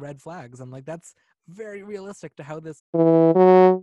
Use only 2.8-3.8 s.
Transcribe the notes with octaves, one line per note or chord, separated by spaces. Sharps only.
E3
F#3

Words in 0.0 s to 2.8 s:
red flags. And like that's very realistic to how this